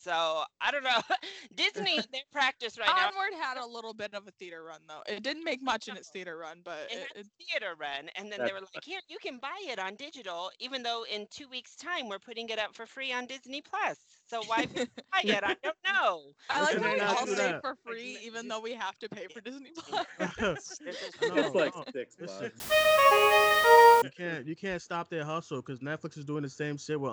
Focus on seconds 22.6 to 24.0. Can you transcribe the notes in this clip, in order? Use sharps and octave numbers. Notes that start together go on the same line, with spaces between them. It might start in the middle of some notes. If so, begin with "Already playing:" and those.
D#5
D#5
C#5
G#4
D#5
D#5
A#4
A#4